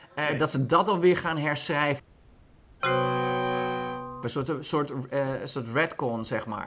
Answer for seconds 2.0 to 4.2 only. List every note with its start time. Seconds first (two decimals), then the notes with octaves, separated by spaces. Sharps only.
2.83 C3 F#3 B3 F#4 C5 G5 C6 D#6